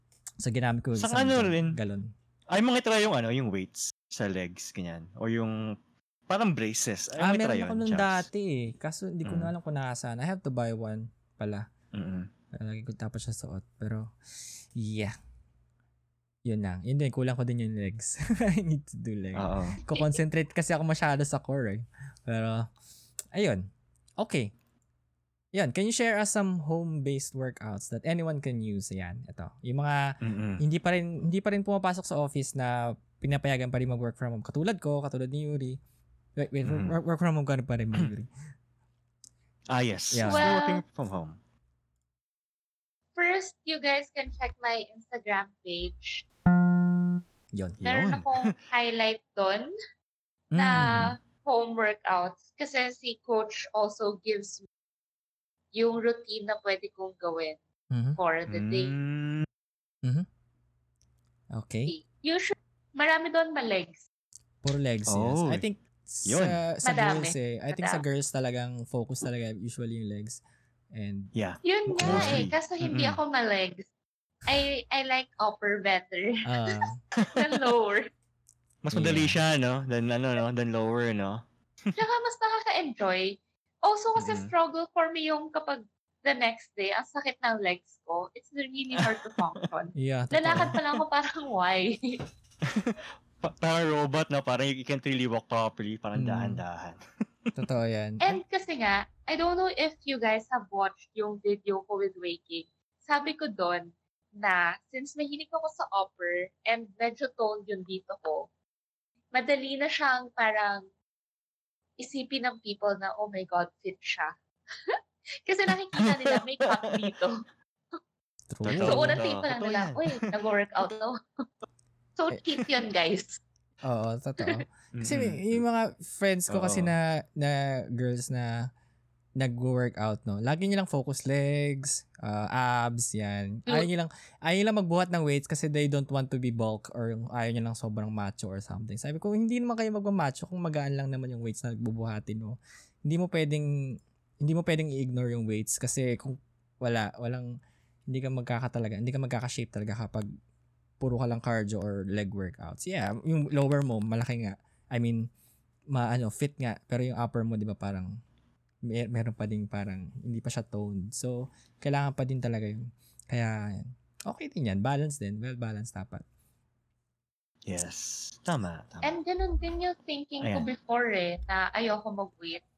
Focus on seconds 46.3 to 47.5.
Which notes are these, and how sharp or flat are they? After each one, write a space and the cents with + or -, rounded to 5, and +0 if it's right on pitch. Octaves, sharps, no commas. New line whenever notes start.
F3 +25